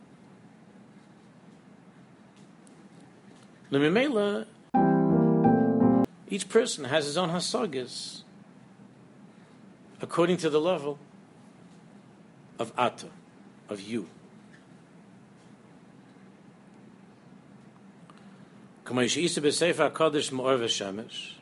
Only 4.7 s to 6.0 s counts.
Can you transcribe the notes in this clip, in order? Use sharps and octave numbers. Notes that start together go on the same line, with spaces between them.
E3 G3 C4 G5
E3 G3 A#3
A#2 A3 C4 G5
A#2 G3 C4